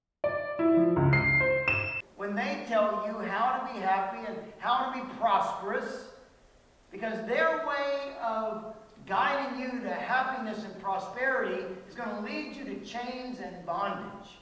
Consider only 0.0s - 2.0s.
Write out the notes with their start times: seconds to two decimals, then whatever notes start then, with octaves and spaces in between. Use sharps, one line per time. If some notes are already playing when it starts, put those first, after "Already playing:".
0.24 D5
0.59 E4
0.77 F3
0.96 C#2
1.13 C7
1.40 C5
1.68 E7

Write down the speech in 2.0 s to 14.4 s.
when they tell you how to be happy and how to be prosperous, because their way of guiding you to happiness and prosperity is going to lead you to chains and bondage.